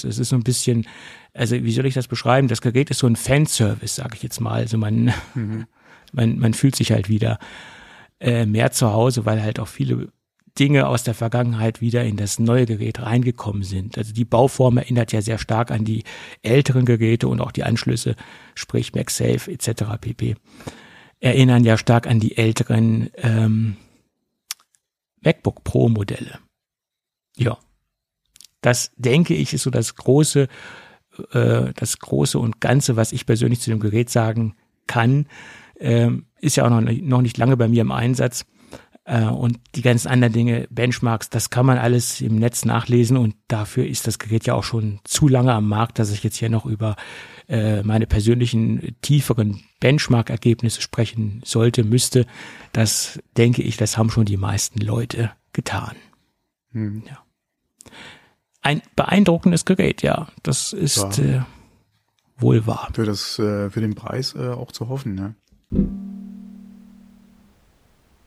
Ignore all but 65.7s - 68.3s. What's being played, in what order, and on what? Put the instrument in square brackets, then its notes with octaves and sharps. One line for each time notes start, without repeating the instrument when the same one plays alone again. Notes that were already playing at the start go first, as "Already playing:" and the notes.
[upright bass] G3 A#3